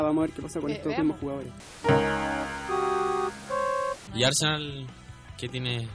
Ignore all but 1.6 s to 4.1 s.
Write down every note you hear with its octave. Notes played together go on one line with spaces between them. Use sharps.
C#2 C#4 D#4 A#4
F#4 G4 D#6
C5 C#5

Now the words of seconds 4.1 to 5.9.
¿Y Arsenal qué tiene?